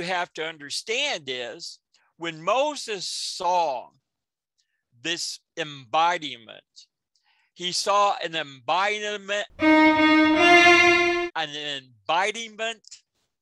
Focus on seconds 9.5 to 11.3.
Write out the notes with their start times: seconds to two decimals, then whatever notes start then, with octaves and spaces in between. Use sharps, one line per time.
9.60 D#4
9.98 D#4
10.37 F4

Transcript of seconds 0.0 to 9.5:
have to understand is when Moses saw this embodiment, he saw an embodiment,